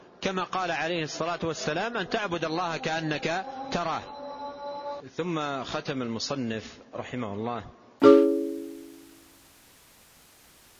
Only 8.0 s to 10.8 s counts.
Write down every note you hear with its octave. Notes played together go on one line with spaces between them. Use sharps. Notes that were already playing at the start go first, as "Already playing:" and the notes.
C#4 E4 G#4 C#5 D6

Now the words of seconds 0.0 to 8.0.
كما قال عليه الصلاة والسلام أن تعبد الله كأنك تراه. ثم ختم المصنف رحمه الله